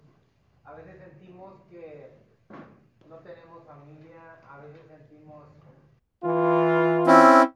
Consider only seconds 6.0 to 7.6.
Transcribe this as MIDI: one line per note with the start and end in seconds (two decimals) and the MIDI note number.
6.24 7.24 52
6.24 7.24 65
7.07 7.42 60
7.07 7.42 61
7.07 7.42 64